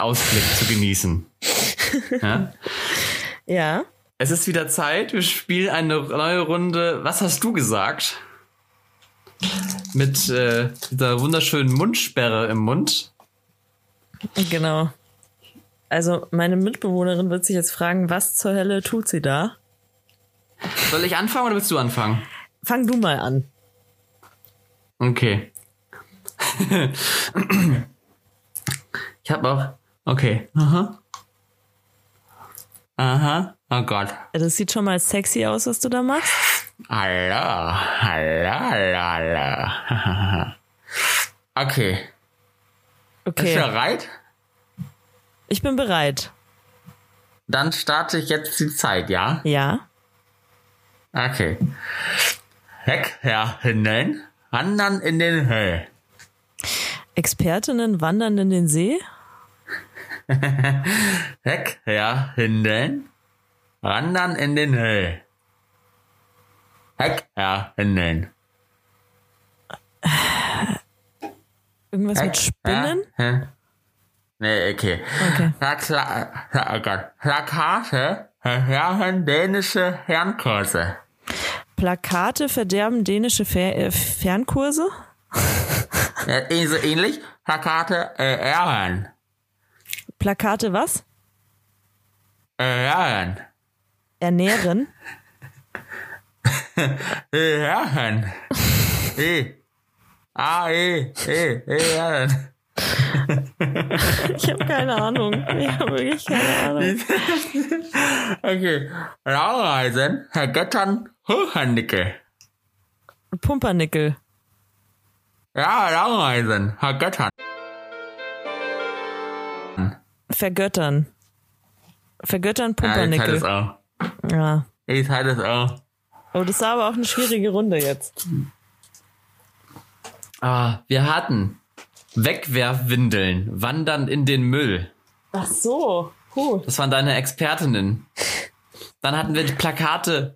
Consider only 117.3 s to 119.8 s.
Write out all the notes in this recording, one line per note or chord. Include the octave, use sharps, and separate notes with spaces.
A2 A3 C5
A#4
A#4
C5
G2 D3 G3 A#3 D5
C5
A#4
A4
F#2 F#3 A3